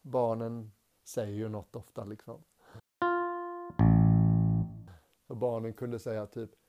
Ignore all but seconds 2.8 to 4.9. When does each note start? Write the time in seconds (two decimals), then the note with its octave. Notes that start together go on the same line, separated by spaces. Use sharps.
3.02 F4
3.79 A1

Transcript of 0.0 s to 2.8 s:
Barnen säger ju något ofta liksom.